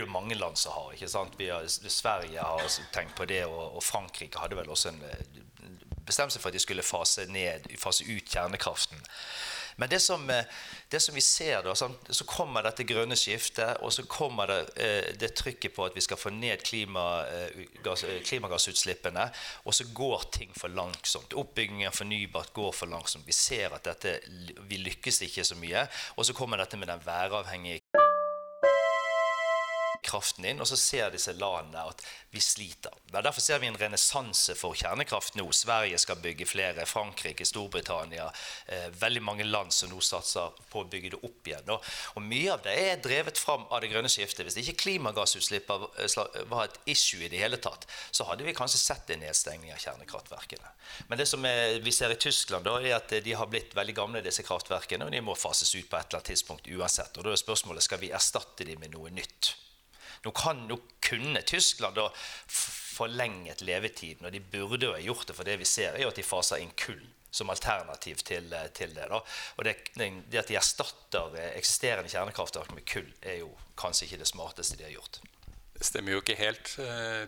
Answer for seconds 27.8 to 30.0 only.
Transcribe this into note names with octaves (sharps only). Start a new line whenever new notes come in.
D5 D6
C#5 E5 C6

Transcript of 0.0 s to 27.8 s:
er jo mange land som har. ikke sant? Har, Sverige har tenkt på det, og, og, Frankrike hadde vel også en, bestemt seg for at de skulle fase, ned, fase ut kjernekraften. Men det som, eh, det som vi ser da, så kommer dette grønne skiftet, og så kommer det, eh, det trykket på at vi skal få ned klimagass, eh, klimagassutslippene, og så går ting for langsomt. Oppbyggingen av fornybart går for langsomt. Vi ser at dette, vi lykkes ikke så mye. Og så kommer dette med den væravhengige